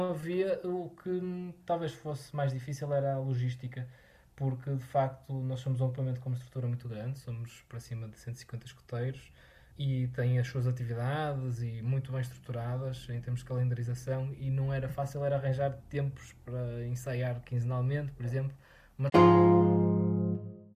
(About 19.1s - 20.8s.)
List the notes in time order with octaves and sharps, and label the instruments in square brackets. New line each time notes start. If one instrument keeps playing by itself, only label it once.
[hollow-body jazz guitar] G#2 F3 G#3 F4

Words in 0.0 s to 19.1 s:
havia, o que talvez fosse mais difícil era a logística, porque de facto nós somos um agrupamento com uma estrutura muito grande, somos para cima de 150 escoteiros e têm as suas atividades e muito bem estruturadas em termos de calendarização e não era fácil era arranjar tempos para ensaiar quinzenalmente, por exemplo, mas